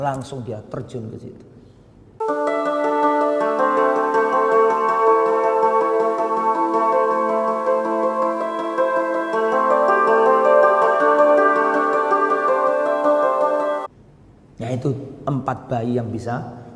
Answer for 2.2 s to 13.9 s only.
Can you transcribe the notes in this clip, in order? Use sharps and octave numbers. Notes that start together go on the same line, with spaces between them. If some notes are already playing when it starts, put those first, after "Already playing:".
Already playing: A4
D4
E5
D4
A4
D4
E5
A3
C4
A3
A4
A3
C4
A3
A4
A3
E4
A3
A4
A3
E4
A3
A4
A3
E4
A3
C5
A3
E4
A3
C5
E4
C5
E4
E5
E4
C5
E4
E5
A3
C4
D5
G4
A3
C4
D5
G4
A3
D4
D5
G4
A3
D4
D5
G4
D4
C5
D4
E5
D4
C5
D4
E5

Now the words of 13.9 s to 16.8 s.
Yaitu empat bayi yang bisa